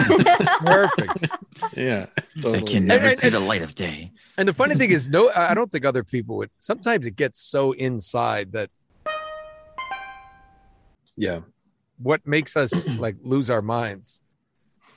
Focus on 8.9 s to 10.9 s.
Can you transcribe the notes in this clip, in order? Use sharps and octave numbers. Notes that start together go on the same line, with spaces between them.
D#5
C6
G5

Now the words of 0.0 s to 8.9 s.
Perfect. yeah They totally. can never And- and- see the light of day. And the funny thing is, no, I I don't think other people would. Sometimes it gets so inside that